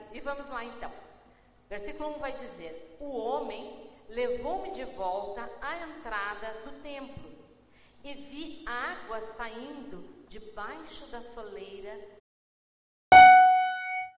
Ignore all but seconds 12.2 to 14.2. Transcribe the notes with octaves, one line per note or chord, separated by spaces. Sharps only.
F#5